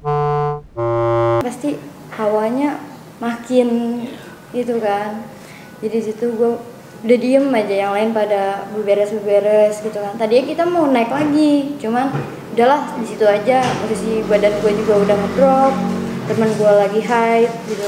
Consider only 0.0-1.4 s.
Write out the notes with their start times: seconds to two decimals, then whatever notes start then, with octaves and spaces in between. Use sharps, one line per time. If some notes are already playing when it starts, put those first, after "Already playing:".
0.04 D3
0.77 A#2